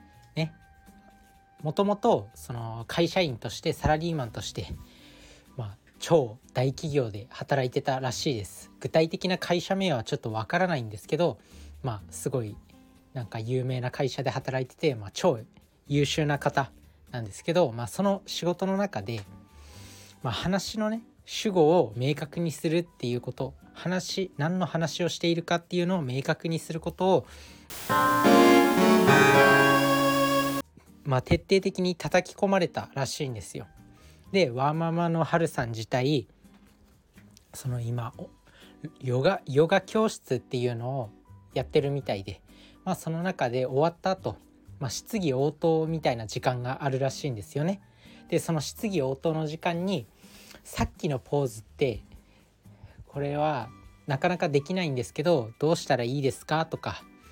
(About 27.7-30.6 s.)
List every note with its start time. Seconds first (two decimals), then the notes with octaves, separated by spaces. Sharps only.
27.89 C4 D4
28.24 G#3 A#3 C#4 F4
28.77 F#3 A3
29.07 C#3 C#4 D#4 G4 G5 D#6
29.34 E4 G#4 C#5 G5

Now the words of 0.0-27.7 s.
ねもともとその会社員としてサラリーマンとしてまあ超大企業で働いてたらしいです具体的な会社名はちょっとわからないんですけどまあすごいなんか有名な会社で働いてて、まあ、超優秀な方なんですけど、まあ、その仕事の中で、まあ、話のね主語を明確にするっていうこと話何の話をしているかっていうのを明確にすることを、